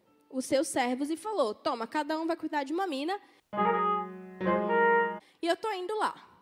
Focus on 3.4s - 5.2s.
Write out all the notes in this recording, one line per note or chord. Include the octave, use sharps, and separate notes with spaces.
G#3
F#3 G#4
A#4
G#4
F#3
F3 G#3 C5
A#4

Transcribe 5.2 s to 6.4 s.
e eu estou indo lá.